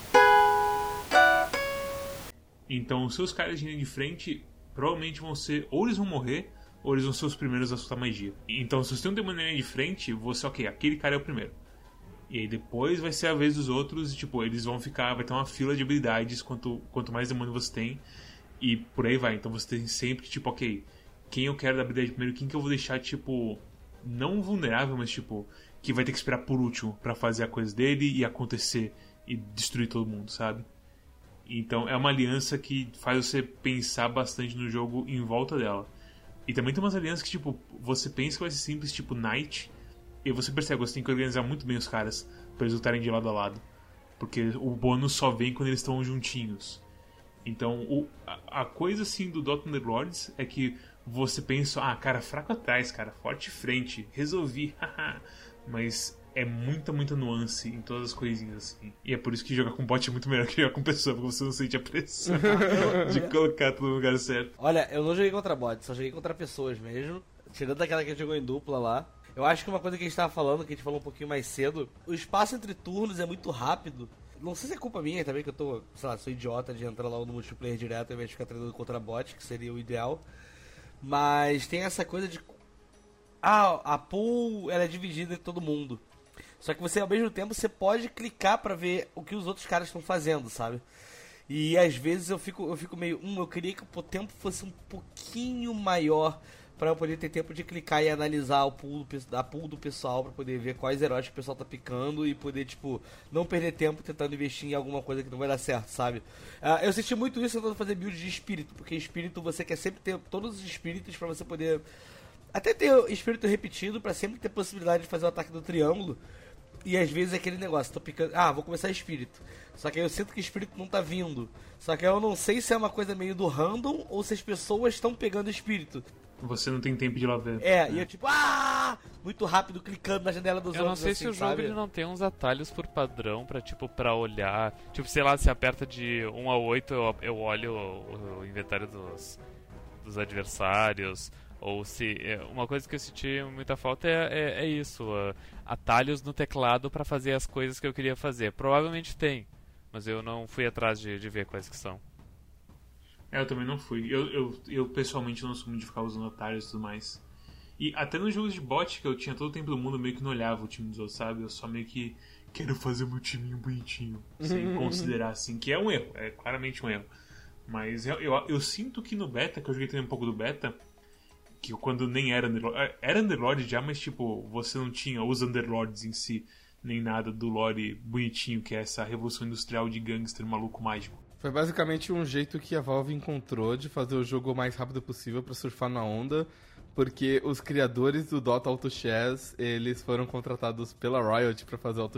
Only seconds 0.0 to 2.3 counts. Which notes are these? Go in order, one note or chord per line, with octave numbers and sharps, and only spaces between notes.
G#4 B4 G#5
E4 D5 F#5
C#5